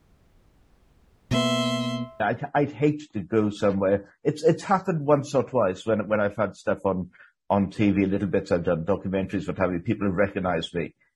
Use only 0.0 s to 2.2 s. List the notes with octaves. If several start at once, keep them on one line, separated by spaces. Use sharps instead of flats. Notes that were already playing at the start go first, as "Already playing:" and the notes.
B2 A#3 B3 E5 C6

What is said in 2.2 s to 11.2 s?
I'd, I'd hate to go somewhere. It's, it's happened once or twice when, when I've had stuff on, on TV, little bits I've done, documentaries, what have you, people have recognized me